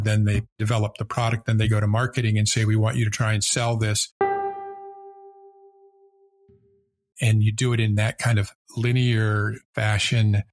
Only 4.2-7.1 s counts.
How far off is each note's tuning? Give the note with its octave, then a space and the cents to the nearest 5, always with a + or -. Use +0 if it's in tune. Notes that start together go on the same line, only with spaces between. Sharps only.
G4 +15